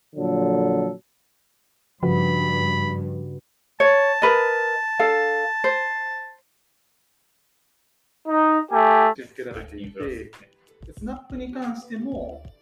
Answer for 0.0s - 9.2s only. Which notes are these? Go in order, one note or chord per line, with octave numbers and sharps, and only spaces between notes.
A#2 D3 F3 F#3 A4
G2 C#3 F3 F#4 B4 B5
C#5 A5
A#4 B4 D#5
D4 A4 F5
C5
D#4
A3 G4 G#5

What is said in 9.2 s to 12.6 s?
位置づけられていてね。でスナップに関しても、